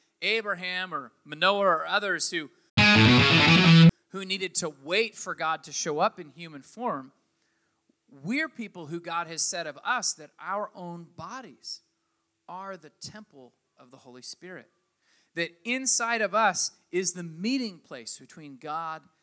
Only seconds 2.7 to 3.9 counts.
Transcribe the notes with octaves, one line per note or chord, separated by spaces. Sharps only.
G#3
A2
B2
C#3
E3
D3
E3
F#3
E3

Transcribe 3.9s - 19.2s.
who needed to wait for God to show up in human form, we're people who God has said of us that our own bodies are the temple of the Holy Spirit. That inside of us is the meeting place between God